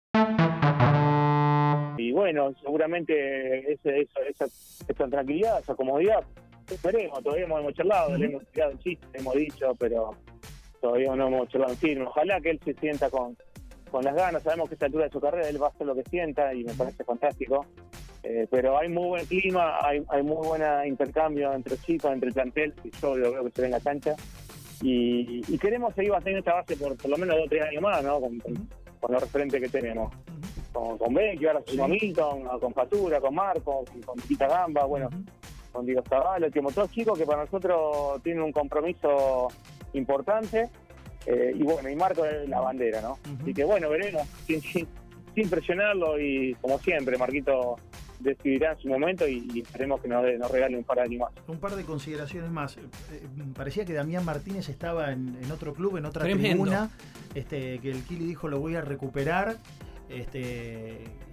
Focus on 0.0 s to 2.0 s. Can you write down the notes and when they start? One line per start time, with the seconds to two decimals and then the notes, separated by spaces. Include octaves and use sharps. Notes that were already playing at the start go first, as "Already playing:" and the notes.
0.14 A3
0.39 E3
0.62 D3
0.80 B2
0.86 D3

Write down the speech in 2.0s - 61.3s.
Y bueno, seguramente ese, esa, esa, esa tranquilidad, esa comodidad, esperemos, todavía no hemos charlado, le hemos tirado el chiste, le hemos dicho, pero todavía no hemos charlado en firme. Ojalá que él se sienta con, con las ganas, sabemos que a esta altura de su carrera él va a hacer lo que sienta y me parece fantástico. Eh, pero hay muy buen clima, hay, hay muy buen intercambio entre chicos, entre el plantel, y yo lo veo que se ve en la cancha. Y, y queremos seguir manteniendo esta base por por lo menos dos o tres años más, ¿no? Con, con- con los referentes que tenemos. Con, con Becky, ahora Sí. con Milton, con Fatura, con Marco, con, con Quita Gamba, bueno, con Diego Zavala, como todos chicos que para nosotros tienen un compromiso importante. eh, y bueno, y Marco es la bandera, ¿no? Así que bueno, veremos, sin, sin, sin presionarlo y como siempre, Marquito decidirá en su momento y, y esperemos que nos, regale un par de años más. Un par de consideraciones más. Eh, eh, parecía que Damián Martínez estaba en, en otro club, en otra Tremendo. tribuna, este, que el Kili dijo lo voy a recuperar. Este,